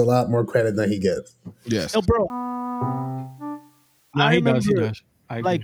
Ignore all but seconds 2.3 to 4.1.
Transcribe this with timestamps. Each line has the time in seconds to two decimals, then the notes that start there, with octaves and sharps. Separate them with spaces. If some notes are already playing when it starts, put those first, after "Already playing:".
Already playing: B3
2.81 C3
3.40 D4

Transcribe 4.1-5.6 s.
No, I he remember, does. He does. I like,